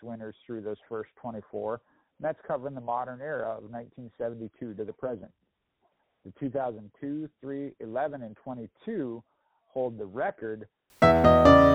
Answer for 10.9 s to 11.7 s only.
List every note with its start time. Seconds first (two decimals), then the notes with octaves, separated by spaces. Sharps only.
11.02 E2 E5
11.24 E2 D#5
11.45 C#3 D5